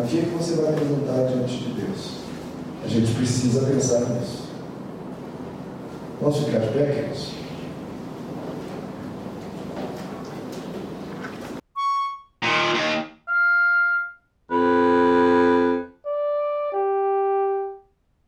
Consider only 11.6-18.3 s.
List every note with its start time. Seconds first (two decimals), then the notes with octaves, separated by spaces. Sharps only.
11.76 C#6
12.43 A#2 D#3
12.75 D#2
13.28 F5
14.51 F2 B4
16.06 D5
16.73 G4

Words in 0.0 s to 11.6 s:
que, é que você vai apresentar diante de Deus? A gente precisa pensar nisso. Vamos ficar de pé, queridos?